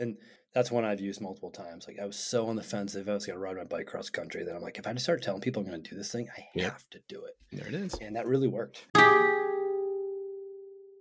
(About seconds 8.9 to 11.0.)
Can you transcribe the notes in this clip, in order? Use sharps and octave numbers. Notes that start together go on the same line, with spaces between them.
G4 G#4